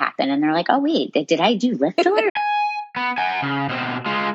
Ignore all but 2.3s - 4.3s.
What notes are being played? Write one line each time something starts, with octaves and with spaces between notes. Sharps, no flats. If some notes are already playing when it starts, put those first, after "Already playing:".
G#5
B3
F#5 G#5
C#3
B2 C4
G#3 F4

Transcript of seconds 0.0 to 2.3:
happen. And they're like oh wait did i do lip filler?